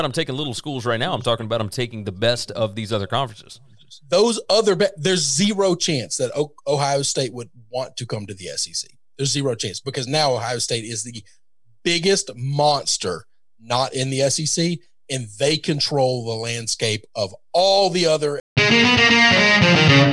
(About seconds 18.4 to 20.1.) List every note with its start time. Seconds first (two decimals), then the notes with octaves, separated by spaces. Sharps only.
18.58 G#3
18.71 A#3
18.84 B3
18.97 A#3
19.10 A#3
19.32 F#3
19.37 G#3
19.62 F3
19.76 D#3
19.89 C#3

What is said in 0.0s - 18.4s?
them taking little schools right now. I'm talking about them taking the best of these other conferences. Those other be- there's zero chance that o- Ohio State would want to come to the SEC. There's zero chance because now Ohio State is the biggest monster not in the SEC and they control the landscape of all the other